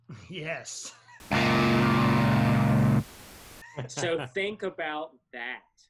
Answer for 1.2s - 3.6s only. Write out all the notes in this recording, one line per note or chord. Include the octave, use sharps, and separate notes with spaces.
C#2 A#2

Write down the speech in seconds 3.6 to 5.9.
So think about that.